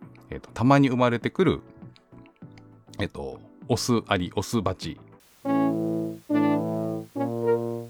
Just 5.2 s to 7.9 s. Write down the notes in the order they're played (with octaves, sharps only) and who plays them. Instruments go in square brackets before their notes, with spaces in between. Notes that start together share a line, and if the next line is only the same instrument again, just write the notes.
[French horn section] A2 E3 C#4
A2 E3 D4
A#2 C#4
A#4